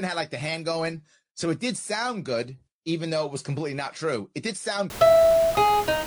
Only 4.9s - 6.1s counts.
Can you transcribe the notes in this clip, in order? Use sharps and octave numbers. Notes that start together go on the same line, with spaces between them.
E5
G#4
D#4